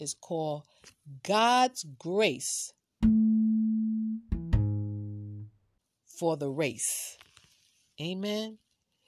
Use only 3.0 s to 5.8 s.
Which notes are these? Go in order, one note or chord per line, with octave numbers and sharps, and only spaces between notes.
A3
E3
G#2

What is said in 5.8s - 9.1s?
for the Race. Amen.